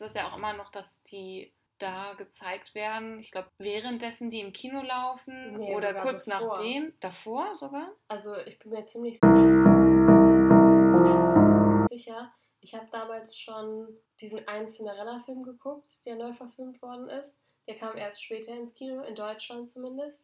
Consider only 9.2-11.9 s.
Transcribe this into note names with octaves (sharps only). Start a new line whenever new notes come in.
C2
C2
C2
C2
F3
G#2